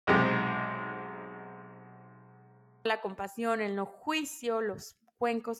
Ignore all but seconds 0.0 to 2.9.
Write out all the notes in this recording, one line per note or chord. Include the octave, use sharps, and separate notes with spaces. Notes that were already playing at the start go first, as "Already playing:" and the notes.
B1 G#2 C3 G#3 G4